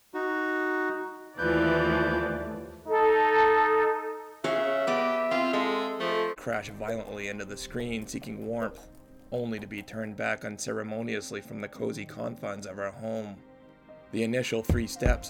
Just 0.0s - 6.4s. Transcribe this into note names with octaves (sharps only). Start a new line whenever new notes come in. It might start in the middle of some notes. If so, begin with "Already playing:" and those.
D#4 F#4
D#2 E3 F3 A3 B4 D5 G6
D#4 A4
C#3 G#4 C#5 E5 F5
B3 G4 D5 D#5
C4 F4 F5
G#3 A4
F3 A3